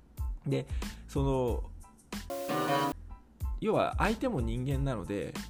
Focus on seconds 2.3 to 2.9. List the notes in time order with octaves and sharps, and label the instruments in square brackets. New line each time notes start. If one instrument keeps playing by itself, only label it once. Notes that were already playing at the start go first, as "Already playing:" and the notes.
Already playing: [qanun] C#4 F4
[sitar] C3 [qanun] D#3 G3 B3 D4
[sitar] C#3